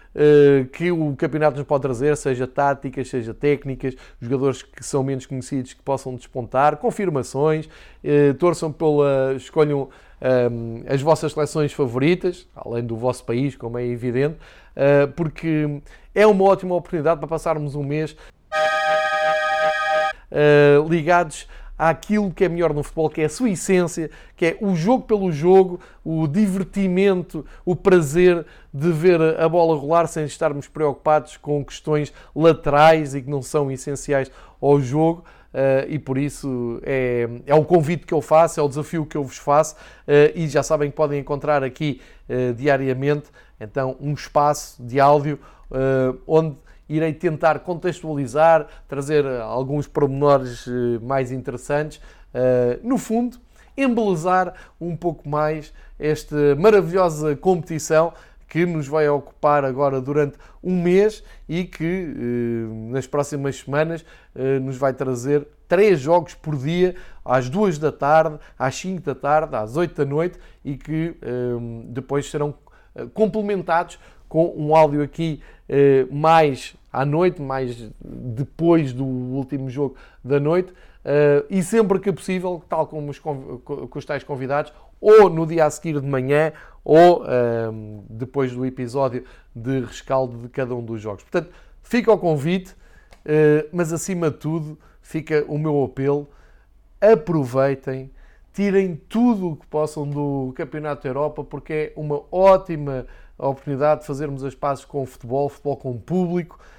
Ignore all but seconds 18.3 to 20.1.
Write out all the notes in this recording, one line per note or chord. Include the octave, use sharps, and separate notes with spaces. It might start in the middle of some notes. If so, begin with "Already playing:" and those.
D#5 G5 G#6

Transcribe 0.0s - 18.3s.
uh, que o campeonato nos pode trazer, seja táticas, seja técnicas, jogadores que são menos conhecidos que possam despontar, confirmações, torçam pela. escolham um, as vossas seleções favoritas, além do vosso país, como é evidente, porque é uma ótima oportunidade para passarmos um mês